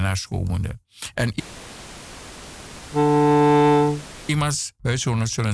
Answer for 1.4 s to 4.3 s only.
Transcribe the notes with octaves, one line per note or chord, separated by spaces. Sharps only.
D3